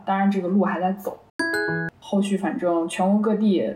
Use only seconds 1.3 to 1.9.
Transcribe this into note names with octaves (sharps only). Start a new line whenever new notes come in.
E4 G#6
G#4 F#6
E3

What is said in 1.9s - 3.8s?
后续反正全国各地